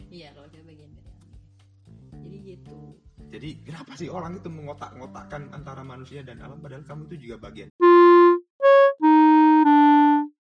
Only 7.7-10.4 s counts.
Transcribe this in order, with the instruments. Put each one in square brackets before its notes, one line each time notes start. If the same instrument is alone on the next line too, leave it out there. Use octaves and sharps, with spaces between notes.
[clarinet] F4
C#5
D#4
D4